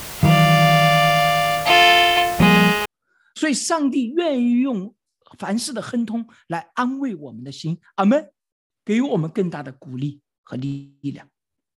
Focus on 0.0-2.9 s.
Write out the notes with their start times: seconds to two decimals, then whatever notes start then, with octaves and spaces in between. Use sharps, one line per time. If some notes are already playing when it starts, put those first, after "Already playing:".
0.23 D#3 E3 F#3 D5 F5
1.66 F4 A4
2.40 F3 G3 G#3 A#3